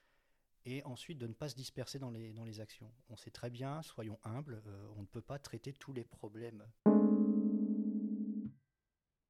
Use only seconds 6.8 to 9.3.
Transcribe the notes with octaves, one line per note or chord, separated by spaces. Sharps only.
G#3 A3 C4 D4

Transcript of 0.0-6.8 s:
et ensuite de ne pas se disperser dans les, dans les actions. On sait très bien, soyons humbles, euh, on ne peut pas traiter tous les problèmes,